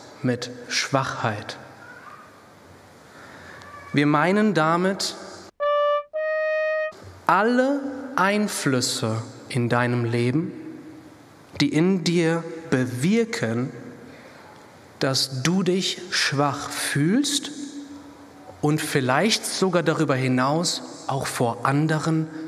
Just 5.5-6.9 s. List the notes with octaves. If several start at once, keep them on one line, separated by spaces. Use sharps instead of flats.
D5
D#5